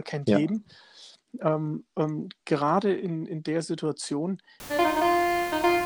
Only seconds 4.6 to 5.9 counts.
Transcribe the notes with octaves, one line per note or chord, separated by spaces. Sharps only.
D4
F4
D#4
D#4
F4
D#4
F4